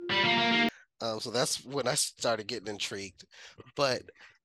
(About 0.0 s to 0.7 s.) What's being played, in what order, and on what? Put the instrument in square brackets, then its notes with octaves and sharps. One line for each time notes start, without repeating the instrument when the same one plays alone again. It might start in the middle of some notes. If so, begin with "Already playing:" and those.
Already playing: [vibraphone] F4
[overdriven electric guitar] G3
A#3
A#3
[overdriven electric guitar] A#3 [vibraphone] D#4 G4